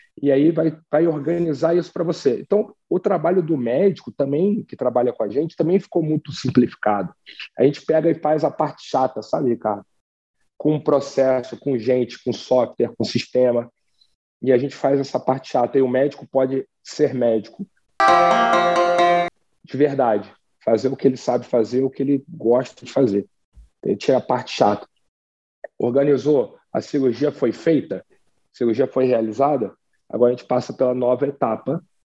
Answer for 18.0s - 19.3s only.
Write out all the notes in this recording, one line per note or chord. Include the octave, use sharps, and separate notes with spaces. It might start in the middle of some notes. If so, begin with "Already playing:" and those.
Already playing: E4 G4
F3
A#3
F3
F3
F3